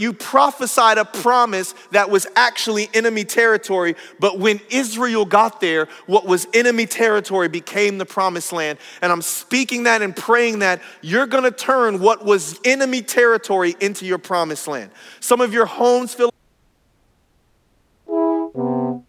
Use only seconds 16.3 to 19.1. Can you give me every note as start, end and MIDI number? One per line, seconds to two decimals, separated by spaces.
18.10 18.42 64
18.10 18.42 68
18.56 18.92 48
18.56 18.92 59